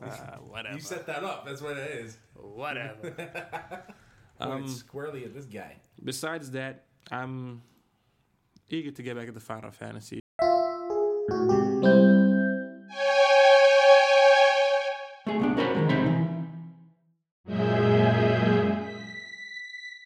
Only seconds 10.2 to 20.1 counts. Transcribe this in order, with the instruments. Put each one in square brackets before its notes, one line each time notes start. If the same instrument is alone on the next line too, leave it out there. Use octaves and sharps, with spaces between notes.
[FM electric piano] F4 E5
G#4
A2 F#4
C3 G#3 G4
G3 C4 E4 G6
[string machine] C#5 G5 G#5
[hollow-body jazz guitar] A3 G#4
C2 B3 D4
C#4 F#4 A#4 C5 E5 B5
D#3 F3 G#3
C3 C4 D#4 C5 B5
E3
[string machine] F#2 A#2 G#3 G#4 E5 G6
B6